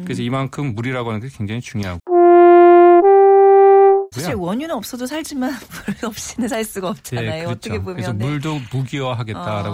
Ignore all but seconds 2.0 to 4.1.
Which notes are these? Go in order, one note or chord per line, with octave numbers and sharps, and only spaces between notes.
F4
G4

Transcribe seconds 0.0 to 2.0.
그래서 이만큼 물이라고 하는 게 굉장히 중요하고요.